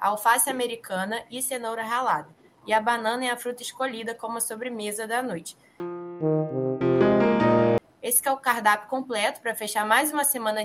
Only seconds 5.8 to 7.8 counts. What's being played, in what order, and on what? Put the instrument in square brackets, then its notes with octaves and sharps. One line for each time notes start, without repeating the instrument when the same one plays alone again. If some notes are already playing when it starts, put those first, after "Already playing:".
Already playing: [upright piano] F3
[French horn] D#3
C3
[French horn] C3 [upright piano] F3
[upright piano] G#3
A#3
[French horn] A#2 [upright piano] D#4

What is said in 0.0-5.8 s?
alface americana e cenoura ralada. E a banana é a fruta escolhida como sobremesa da noite.